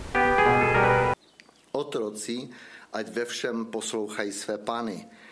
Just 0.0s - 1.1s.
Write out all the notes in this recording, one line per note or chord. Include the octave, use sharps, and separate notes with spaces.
B3 G4
G#4
B2
A4
G3 A#4
B4